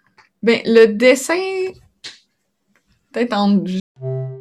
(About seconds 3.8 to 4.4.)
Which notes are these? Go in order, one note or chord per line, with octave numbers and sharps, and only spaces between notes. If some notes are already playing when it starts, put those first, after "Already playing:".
C3